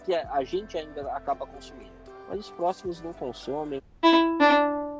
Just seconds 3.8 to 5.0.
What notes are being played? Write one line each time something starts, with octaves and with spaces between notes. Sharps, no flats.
E4
D4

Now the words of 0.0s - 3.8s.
que a gente ainda acaba consumindo. Mas os próximos não consomem,